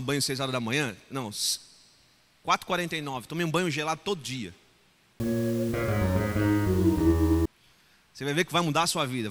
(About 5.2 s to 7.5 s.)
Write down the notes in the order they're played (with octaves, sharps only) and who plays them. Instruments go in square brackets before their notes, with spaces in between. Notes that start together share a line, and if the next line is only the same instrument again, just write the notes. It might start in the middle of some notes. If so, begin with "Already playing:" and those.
Already playing: [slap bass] A#2 [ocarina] C#5
[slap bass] A#2 [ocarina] C#5
[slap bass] G#2
F#2
G#2
[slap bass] G#2 [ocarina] D#4
[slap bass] F#2 [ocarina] F#4
[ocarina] E4
D#4
[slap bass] E2 [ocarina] E4
[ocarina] D#4
E4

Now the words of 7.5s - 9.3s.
Você vai ver que vai mudar a sua vida.